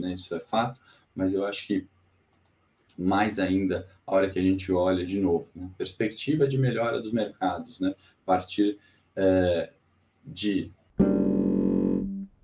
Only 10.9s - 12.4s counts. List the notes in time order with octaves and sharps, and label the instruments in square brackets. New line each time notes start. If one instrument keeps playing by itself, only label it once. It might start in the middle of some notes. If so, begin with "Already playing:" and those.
[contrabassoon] F#1 [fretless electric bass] G3 C4 D4